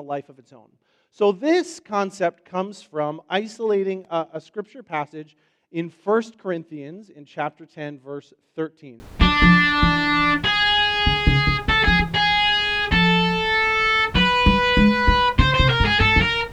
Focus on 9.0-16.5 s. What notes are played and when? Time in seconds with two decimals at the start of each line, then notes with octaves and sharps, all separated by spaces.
9.21 F#3 D4
9.42 F3
9.82 E3
10.44 G#4
11.06 D3
11.27 C#3
11.47 C#3
11.68 D3 A4
11.84 F3 G#4
11.99 E3
12.15 G#4
12.92 F3 A4
14.15 F#3 B4
14.46 G3
14.77 G#3
15.07 G3
15.39 C#3 C5
15.54 C5
15.59 C3
15.69 A#4
15.80 G#2
15.85 G#4
16.00 G#2 A4
16.16 F#2
16.21 A#4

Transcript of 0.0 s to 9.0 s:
a life of its own. So this concept comes from isolating a, a Scripture passage in 1 Corinthians in chapter 10, verse 13.